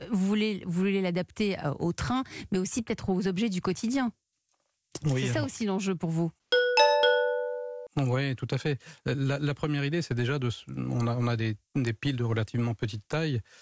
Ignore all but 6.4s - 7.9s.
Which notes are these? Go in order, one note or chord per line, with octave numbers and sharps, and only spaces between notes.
B4
D5 A5
B4